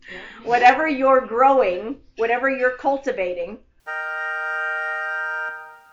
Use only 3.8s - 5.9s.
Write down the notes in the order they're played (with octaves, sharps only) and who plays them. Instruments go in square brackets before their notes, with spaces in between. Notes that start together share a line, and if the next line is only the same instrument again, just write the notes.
[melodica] A#4 D#5 G5 A#5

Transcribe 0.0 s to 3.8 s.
Whatever you're growing, whatever you're cultivating,